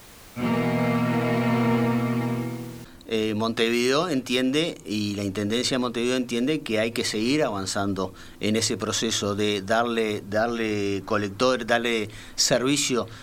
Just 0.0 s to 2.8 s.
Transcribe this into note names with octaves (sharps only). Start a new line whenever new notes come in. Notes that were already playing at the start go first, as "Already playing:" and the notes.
B2 E3 A#3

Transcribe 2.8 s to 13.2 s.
eh, Montevideo entiende y la Intendencia de Montevideo entiende que hay que seguir avanzando en ese proceso de darle, darle colector, darle servicio